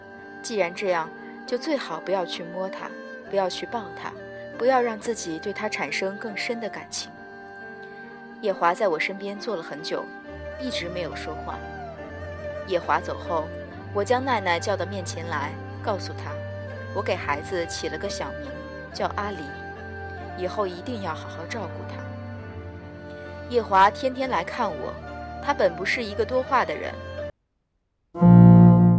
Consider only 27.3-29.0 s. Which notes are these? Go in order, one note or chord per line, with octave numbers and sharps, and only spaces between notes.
A#1 F3